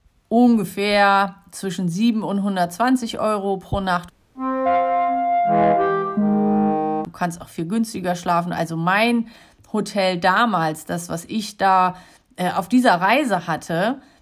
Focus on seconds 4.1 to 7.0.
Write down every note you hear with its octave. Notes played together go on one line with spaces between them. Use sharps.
C4
F5
E3 G#3
G4
D#3 G#3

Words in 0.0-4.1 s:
ungefähr zwischen 7 und 120 Euro pro Nacht.